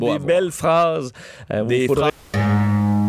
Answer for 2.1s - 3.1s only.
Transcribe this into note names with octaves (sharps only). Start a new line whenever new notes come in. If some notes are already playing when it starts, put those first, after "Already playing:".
G#2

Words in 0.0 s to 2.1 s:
beau. à des voir. belles phrases. Euh, Des faudrait-